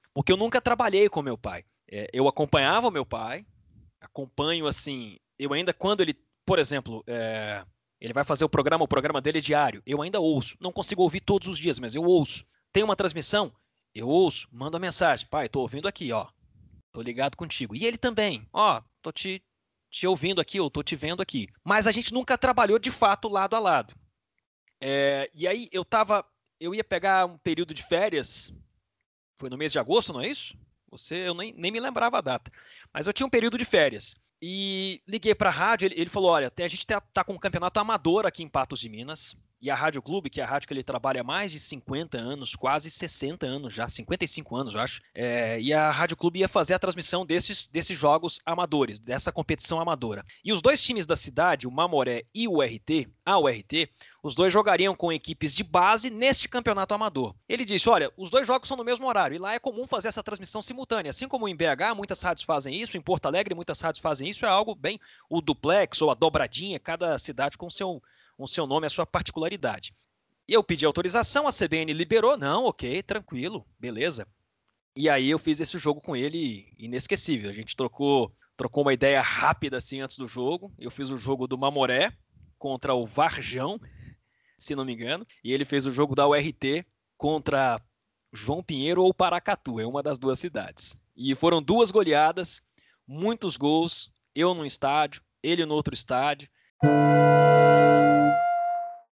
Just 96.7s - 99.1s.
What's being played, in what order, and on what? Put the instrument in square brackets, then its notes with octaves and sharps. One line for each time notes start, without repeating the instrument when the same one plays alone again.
[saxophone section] A2 A3 B4 [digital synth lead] D3 [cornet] F5